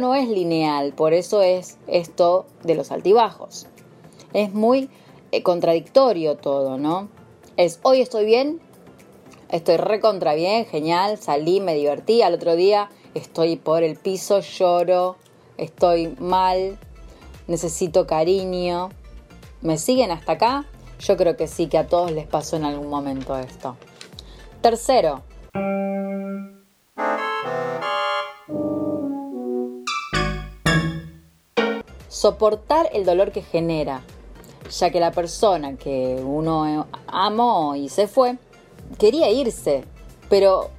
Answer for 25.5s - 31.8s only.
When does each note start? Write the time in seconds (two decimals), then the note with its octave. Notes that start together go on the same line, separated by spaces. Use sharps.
25.55 G3
26.98 A3 C4 D4 D#4 G#4
27.17 A4 C#5 C6 E6
27.43 C3 E3 B3 C4
27.81 G#4 D5 C6 C#6 F6
28.49 G2 B2 D3 G#3 D#4 D5
29.00 C#4
29.32 B3 F#4
29.87 D6 E6
30.13 G#1 F#4 D5 C#6 G#6 D#7
30.65 A1 D#2 E3 C#5 G#6 A6
31.57 A3 C#4 A#4 F#5 G5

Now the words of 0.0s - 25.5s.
no es lineal, por eso es esto de los altibajos. Es muy eh, contradictorio todo, ¿no? Es hoy estoy bien, estoy recontra bien, genial, salí, me divertí, al otro día estoy por el piso, lloro, estoy mal, necesito cariño. ¿Me siguen hasta acá? Yo creo que sí, que a todos les pasó en algún momento esto. Tercero,